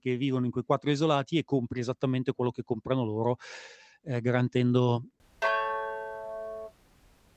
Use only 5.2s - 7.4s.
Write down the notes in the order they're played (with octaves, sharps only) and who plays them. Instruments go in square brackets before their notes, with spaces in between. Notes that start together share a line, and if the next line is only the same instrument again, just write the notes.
[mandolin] A3 C#5 B5 G6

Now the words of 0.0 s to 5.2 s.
che vivono in quei quattro isolati e compri esattamente quello che comprano loro, eh, garantendo